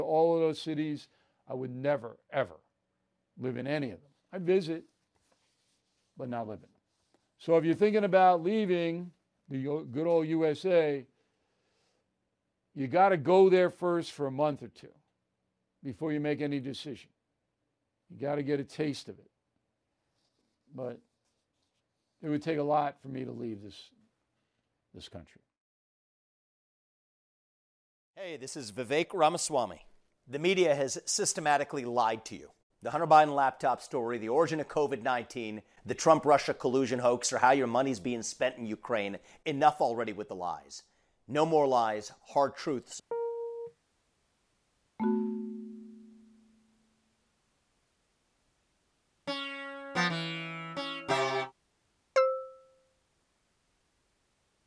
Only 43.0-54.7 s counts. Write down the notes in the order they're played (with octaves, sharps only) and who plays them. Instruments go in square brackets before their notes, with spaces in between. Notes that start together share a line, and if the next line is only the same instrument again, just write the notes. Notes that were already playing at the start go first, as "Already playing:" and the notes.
[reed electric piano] A#4
[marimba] A3 B3 F#4
[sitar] C#4
F3 B3
E3
C#4
C3 G4 E5
[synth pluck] C5 E6